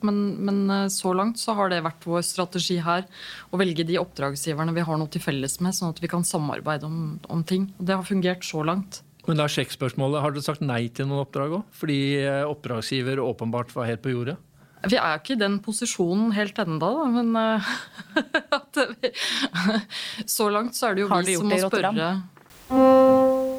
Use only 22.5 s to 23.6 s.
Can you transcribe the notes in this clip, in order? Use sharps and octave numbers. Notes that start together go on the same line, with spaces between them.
C4